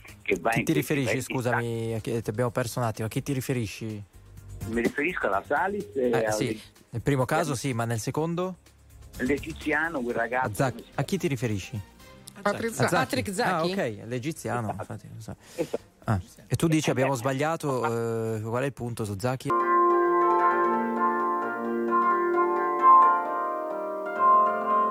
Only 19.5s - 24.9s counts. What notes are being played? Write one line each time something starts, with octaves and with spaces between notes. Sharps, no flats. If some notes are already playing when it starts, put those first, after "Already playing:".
Already playing: A#2 C4 A#4 C5 D5
F4 G4
G4
F3
A4
G4
F4 A4
A#2 G4
A4
G4
D4 F4
G4
A#2 G4 A#4
G4
G3 F4
F4
G4
D3 F4
G4
C4 A4 C5
A#4 D5
D#4
G3
F5
A2 C5 D#5
D5 F5
C4
D#5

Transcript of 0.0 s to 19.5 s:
che va chi in ti riferisci? Scusami, ti abbiamo perso un attimo, a chi ti riferisci? Mi riferisco alla Salis. Eh, sì. Nel primo caso sì, ma nel secondo? L'egiziano, quel ragazzo. A, a chi ti riferisci? Patrick Zacchi. Patrick Zacchi. Ah, ok, l'egiziano. Infatti, so. ah. E tu dici abbiamo sbagliato, eh, qual è il punto su Zacchi?